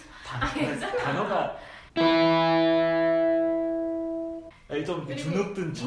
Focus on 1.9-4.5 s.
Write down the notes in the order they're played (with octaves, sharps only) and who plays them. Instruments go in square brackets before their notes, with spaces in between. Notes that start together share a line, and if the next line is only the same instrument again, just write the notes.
[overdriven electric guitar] E4 B4